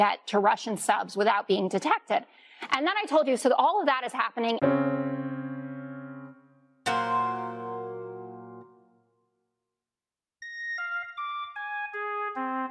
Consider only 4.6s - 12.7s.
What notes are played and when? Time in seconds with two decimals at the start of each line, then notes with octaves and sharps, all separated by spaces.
4.62 C#3 C4 C#4
6.86 A#2 F#3 A#3 C5
10.42 A#6
10.78 F5
11.17 D6
11.56 G#5
11.93 G#4
12.35 C4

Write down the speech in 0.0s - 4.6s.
get to Russian subs without being detected. And then I told you, so all of that is happening